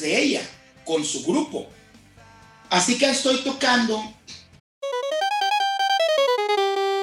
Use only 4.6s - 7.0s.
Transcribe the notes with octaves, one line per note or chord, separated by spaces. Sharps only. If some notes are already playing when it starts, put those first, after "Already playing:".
C#5
B4
C#5
D#5
G5
G#5
G5
G#5
G5
G5
G5
E5
D#5
C#5
B4
G#4
G#4
G4
G4